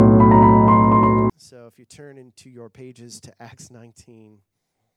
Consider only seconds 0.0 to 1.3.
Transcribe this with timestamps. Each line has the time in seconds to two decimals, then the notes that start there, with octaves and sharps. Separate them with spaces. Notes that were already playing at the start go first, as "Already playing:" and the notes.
Already playing: B1 A2 F#3 C6
0.20 B5
0.31 A#5
0.43 B5
0.68 C6
0.92 C6
1.03 C6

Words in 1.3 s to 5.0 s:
So if you turn into your pages to Acts 19,